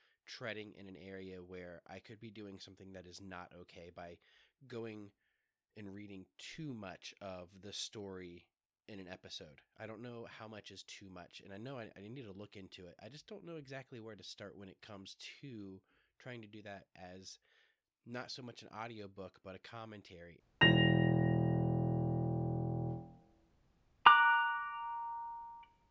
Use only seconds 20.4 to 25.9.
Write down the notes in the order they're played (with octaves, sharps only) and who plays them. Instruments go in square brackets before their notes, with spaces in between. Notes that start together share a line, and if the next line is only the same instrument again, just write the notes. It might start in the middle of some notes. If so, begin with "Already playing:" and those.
[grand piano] E1 A#6 F7
[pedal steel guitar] A#5 D6 F#6